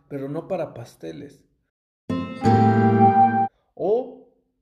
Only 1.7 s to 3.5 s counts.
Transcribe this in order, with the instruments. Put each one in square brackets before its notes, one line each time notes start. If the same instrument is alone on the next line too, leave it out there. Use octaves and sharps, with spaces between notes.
[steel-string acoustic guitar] C4
[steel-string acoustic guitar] A2 G3 A#3 [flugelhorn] G5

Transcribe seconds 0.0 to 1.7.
pero no para pasteles?